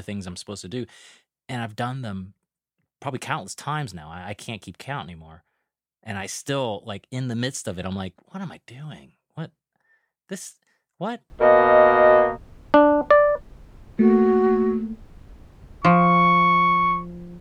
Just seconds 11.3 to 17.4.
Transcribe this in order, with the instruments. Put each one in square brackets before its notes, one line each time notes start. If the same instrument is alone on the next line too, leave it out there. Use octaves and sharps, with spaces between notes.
[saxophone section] B2 A#3 A#4 D#5
[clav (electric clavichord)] D4
D5
[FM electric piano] A3 A#3 [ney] F#4
[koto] F3 [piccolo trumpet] C#6